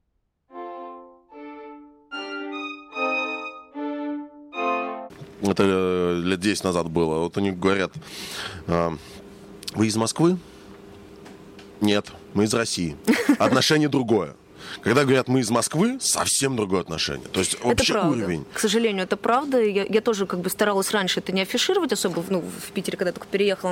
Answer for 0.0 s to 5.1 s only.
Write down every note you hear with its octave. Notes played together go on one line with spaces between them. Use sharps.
C4 F4 A4
D4 A4
D4 G4 F6
D#6
C4 D#4 A4 D#6
D4 A4
A3 C4 F4 A4 D#6